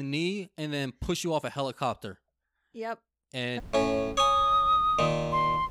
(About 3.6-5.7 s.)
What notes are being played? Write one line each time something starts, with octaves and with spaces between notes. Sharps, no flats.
A2 C#4
C#5 G#5 D#6
A#2 D#3
C6